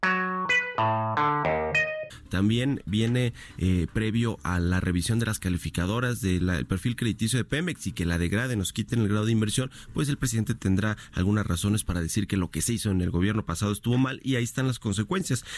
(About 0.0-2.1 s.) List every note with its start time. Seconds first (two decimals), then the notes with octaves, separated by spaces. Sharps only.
0.03 F#3
0.49 B4
0.78 A2
1.17 D3
1.45 D#2
1.75 D#5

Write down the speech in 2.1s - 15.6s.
También viene eh, previo a la revisión de las calificadoras del perfil crediticio de Pemex y que la degrade, nos quiten el grado de inversión, pues el presidente tendrá algunas razones para decir que lo que se hizo en el gobierno pasado estuvo mal y ahí están las consecuencias.